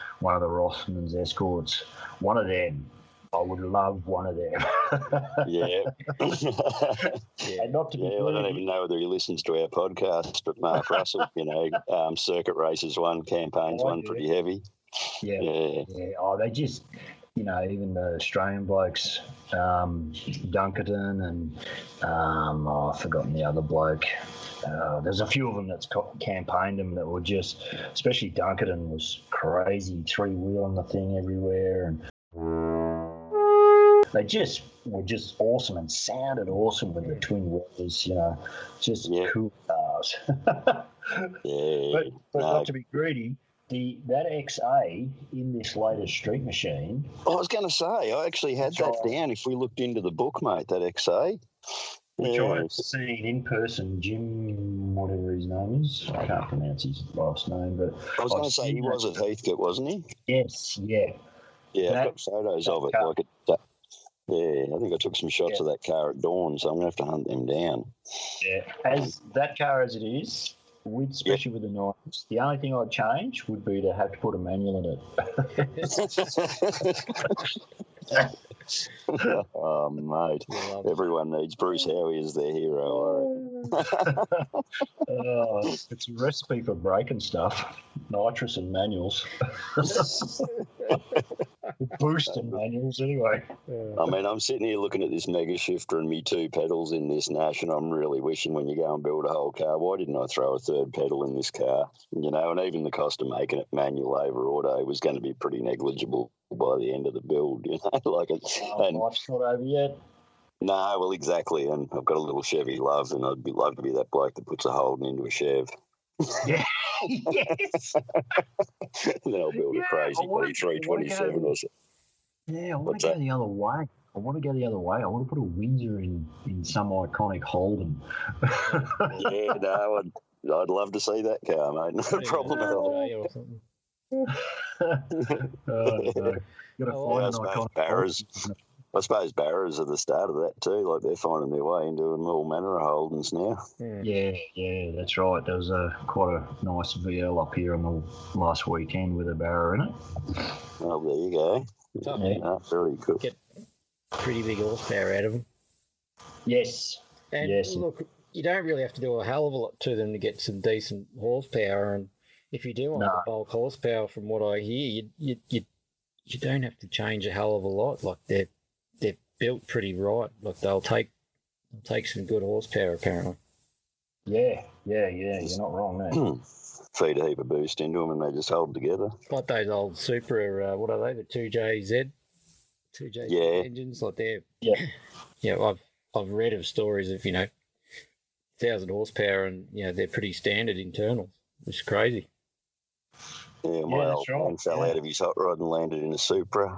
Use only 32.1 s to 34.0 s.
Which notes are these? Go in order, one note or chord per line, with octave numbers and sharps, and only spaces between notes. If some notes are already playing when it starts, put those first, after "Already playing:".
E2
G#4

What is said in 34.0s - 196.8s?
they just were just awesome and sounded awesome with the twin wheels, you know, just yeah. cool cars. yeah, but, but no. not to be greedy, the that XA in this latest street machine. I was going to say, I actually had that I, down. If we looked into the book, mate, that XA. Which yeah. I've seen in person, Jim, whatever his name is. I can't pronounce his last name, but I was going to say he was at Heathcote, wasn't he? Yes, yeah. Yeah, that, I've got photos of it. Car. Like it, yeah, I think I took some shots yeah. of that car at dawn, so I'm going to have to hunt them down. Yeah, as that car as it is, with especially yep. with the knives. The only thing I'd change would be to have to put a manual in it. oh, mate. Everyone needs Bruce Howie as their hero. oh, it's a recipe for breaking stuff. Nitrous and manuals. Boosting manuals, anyway. I mean, I'm sitting here looking at this mega shifter and me two pedals in this Nash, and I'm really wishing when you go and build a whole car, why didn't I throw a third pedal in this car? You know, and even the cost of making it manual over auto was going to be pretty negligible by the end of the build. You know, like it's oh, and, life's not over yet. No, well, exactly. And I've got a little Chevy love, and I'd be love to be that bloke that puts a Holden into a Chev. Yeah. yes. then I'll build yeah, a crazy three twenty seven or something. Yeah, I want to go that? the other way. I want to go the other way. I want to put a Windsor in in some iconic Holden. yeah, no, I'd, I'd love to see that car, mate. No problem at all. oh, no. You got to oh, find an. I suppose Barras are the start of that too. Like they're finding their way into all manner of Holdens now. Yeah, yeah, that's right. There was a quite a nice VL up here on the last weekend with a Barra in it. Oh, there you go. Yeah. Oh, very cool. Get pretty big horsepower out of them. Yes. And yes. look, you don't really have to do a hell of a lot to them to get some decent horsepower. And if you do want no. bulk horsepower, from what I hear, you, you you you don't have to change a hell of a lot. Like they're they're built pretty right. Like they'll take they'll take some good horsepower apparently. Yeah, yeah, yeah. You're not wrong there. Feed a heap of boost into them and they just hold together. Like those old Supra, uh, what are they? The two JZ, two JZ yeah. engines. Like they're yeah, yeah. I've I've read of stories of you know thousand horsepower and you know they're pretty standard internals. It's crazy. Yeah, my yeah, old right. man fell yeah. out of his hot rod and landed in a Supra.